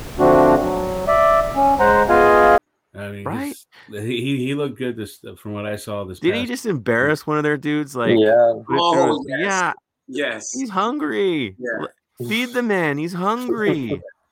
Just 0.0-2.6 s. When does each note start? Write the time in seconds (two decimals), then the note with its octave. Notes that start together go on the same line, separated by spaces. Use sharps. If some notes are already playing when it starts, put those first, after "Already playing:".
0.20 D3 F3 A3 C4 D4 F#4
0.62 F#3
1.08 D5 E5
1.56 C#4
1.80 G#3 C5 F#5 A#5
2.09 B3 F4 G#4 D#5 F5 G#5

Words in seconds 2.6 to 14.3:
I mean, Right? He he he looked good this from what I saw this. Did he just embarrass one of their dudes? Like, yeah. put it through Oh, his- yes. yeah, Yes. he's hungry. Yeah. Feed the man. He's hungry.